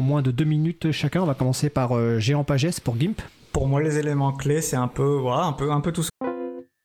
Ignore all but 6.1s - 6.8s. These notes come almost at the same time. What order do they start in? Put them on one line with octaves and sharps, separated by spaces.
C4 B4 F4